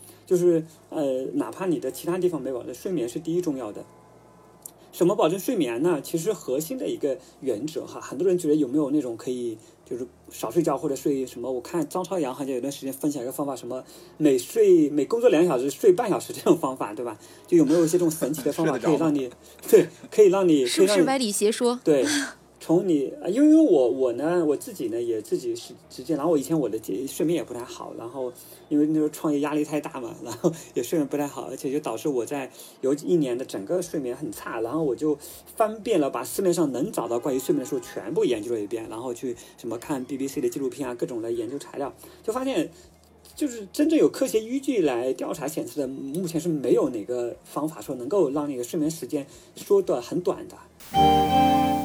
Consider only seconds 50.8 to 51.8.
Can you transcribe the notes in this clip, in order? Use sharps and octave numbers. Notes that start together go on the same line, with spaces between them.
D#2 D3 G3 A#3 G5
F2 D3 A3 C4 G5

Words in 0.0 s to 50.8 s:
就是呃哪怕你的其他地方没保证，睡眠是第一重要的。什么保证睡眠呢？其实核心的一个原则哈，很多人觉得有没有那种可以就是少睡觉或者睡什么？我看张朝阳好像有段时间分享一个方法，什么每睡每工作两小时睡半小时这种方法，对吧？就有没有一些这种神奇的方法可以让你对，可以让你是不是歪理邪说？对，从你，呃因为我我呢，我自己呢也自己是直接，然后我以前我的睡眠也不太好，然后因为那时候创业压力太大嘛，然后也睡眠不太好，而且就导致我在有一年的整个睡眠很差，然后我就 翻遍了把市面上能找到关于睡眠的书全部研究了一遍，然后去什么看 BBC 的纪录片啊，各种的研究材料，就发现。就是真正有科学依据来调查显示的，目前是没有哪个方法说能够让那个睡眠时间缩短很短的。